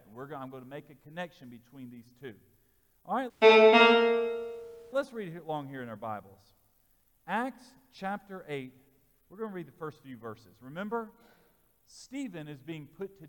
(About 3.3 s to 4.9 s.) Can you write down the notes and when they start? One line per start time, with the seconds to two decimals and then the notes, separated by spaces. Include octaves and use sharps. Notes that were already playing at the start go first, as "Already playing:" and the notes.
3.42 A3
3.73 A#3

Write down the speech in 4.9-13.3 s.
let's read it along here in our Bibles. Acts chapter 8, we're going to read the first few verses. Remember, Stephen is being put to